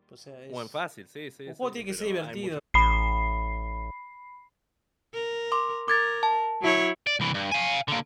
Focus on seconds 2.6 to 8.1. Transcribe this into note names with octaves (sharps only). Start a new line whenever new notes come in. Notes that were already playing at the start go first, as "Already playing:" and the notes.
A1 B5 C7
A#4
C6 D6
A#4 D6 G#6 A6
A5
F#3 E4 C#5
D5
C2 E3
G2
F5 G#5
D3 A#3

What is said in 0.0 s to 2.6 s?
O sea, es. Muy fácil, sí, sí. Un sí, juego tiene que ser divertido.